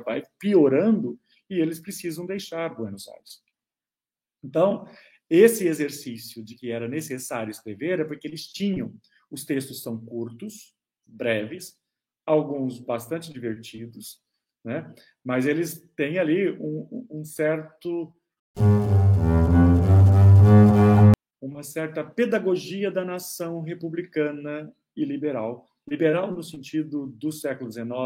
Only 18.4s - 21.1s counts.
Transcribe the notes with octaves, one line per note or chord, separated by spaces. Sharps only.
G#2
G2
E2
F2
G2
G2
G#2
G#2